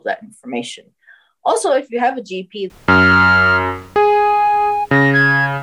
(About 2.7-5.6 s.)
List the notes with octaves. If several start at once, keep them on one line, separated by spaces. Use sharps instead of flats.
F#2 F6
G#4 G#5
C#3 A#6
G#6